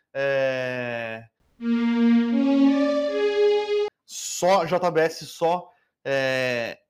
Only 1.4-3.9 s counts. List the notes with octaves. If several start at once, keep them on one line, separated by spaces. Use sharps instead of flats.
A#3
C#4
D5
G#4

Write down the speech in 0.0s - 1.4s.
é,